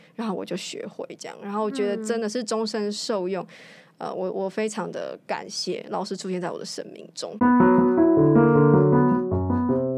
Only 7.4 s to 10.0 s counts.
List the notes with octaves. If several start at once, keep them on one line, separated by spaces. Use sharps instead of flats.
B3
F#3
F#3
E4
D3
A#3
D3
F#3
B3
F#3
F#2
B3
C3